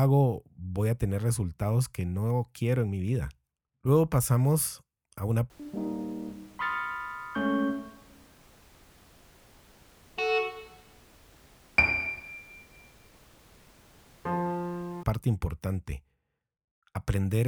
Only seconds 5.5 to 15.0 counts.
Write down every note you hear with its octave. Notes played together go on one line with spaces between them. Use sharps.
D4
G3 A#3 D#4
B5 C6 D#6 F6 A6 C#7
G#3 A3 C#4 C#6 G6
F#4 A4
D7
F3